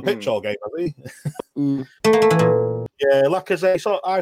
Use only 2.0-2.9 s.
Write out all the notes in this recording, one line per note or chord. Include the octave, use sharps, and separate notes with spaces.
A3
A#3
A3
E3
A#2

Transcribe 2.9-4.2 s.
yeah, Lacazette. So I